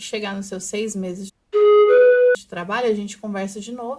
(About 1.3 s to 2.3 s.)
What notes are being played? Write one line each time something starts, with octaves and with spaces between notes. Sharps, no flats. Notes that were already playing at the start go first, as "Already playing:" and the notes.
G#4
B4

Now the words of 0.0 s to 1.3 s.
chegar nos seus seis meses